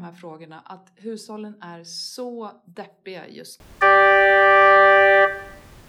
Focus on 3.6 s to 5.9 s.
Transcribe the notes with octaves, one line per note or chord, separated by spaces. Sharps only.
G4 D5